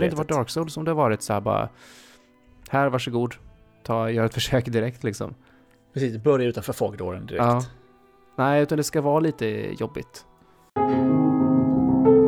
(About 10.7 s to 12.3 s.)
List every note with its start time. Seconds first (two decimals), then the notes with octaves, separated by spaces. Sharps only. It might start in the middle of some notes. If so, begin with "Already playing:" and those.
10.76 C3 G#4
10.93 C3
11.08 D#3
11.24 D#3
11.40 C3
11.56 C3
11.72 C2
11.89 C3
12.05 A4